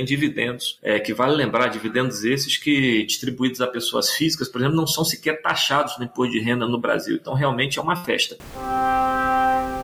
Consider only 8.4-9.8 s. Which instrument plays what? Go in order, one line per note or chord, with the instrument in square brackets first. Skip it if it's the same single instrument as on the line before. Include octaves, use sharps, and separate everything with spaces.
[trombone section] C4 G4